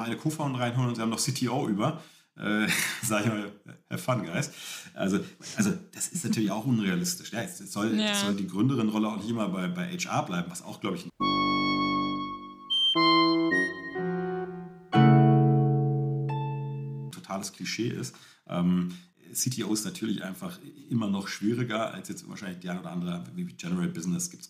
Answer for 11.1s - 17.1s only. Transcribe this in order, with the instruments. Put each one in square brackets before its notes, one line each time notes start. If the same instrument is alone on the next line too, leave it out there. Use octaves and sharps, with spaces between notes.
[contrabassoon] G1 [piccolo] C#6
[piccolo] G7
[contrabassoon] E3 [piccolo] C6
[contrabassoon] F#2 [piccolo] A#6
[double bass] F3 [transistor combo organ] F#4
[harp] C#3 A3 E4 F#5 C#6
A5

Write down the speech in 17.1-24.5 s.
totales Klischee ist. Ähm, CTO ist natürlich einfach immer noch schwieriger als jetzt wahrscheinlich die eine oder andere, wie General Business gibt es